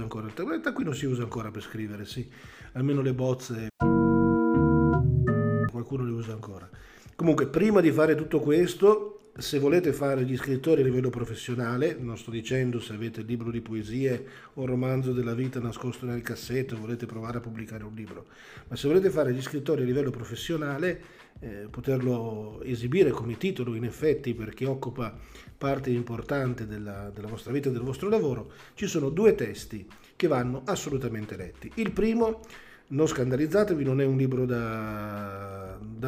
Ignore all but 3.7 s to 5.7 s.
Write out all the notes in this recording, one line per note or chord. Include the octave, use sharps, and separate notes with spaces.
F#1 F3 A#3 E4 A#4
D#2 D3 C4
B2
A2 D#3 A#3 G#4 D5